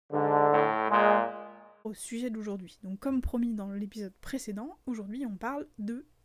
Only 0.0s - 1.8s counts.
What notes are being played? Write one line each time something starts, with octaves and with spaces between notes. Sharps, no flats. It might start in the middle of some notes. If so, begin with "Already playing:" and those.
G#2 D3
A2
A#2 G#3